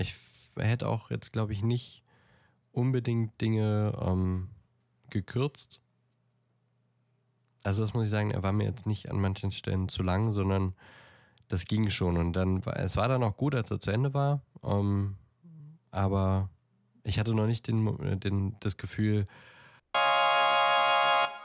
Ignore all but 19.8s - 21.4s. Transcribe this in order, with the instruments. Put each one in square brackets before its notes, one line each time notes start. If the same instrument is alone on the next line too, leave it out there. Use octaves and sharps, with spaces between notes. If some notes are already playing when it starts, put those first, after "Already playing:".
[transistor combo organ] C#5 D#5 F5 G#5 C6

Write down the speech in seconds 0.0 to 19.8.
Ich hätte auch jetzt, glaube ich, nicht unbedingt Dinge ähm, gekürzt. Also das muss ich sagen, er war mir jetzt nicht an manchen Stellen zu lang, sondern das ging schon. Und dann war es war dann auch gut, als er zu Ende war. Ähm, aber ich hatte noch nicht den, den, das Gefühl,